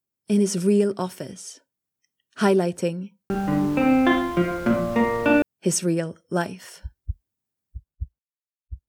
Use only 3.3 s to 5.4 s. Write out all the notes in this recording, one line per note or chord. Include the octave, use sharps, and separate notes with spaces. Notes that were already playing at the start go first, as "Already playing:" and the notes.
Already playing: G3
D3
C4
F4
F3
A#2
A#3
D4